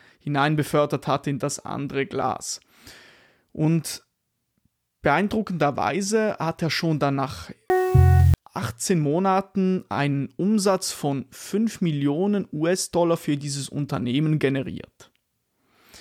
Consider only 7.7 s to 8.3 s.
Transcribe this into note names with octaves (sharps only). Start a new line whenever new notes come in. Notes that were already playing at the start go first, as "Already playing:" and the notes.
Already playing: F#4
F2 C3 D#3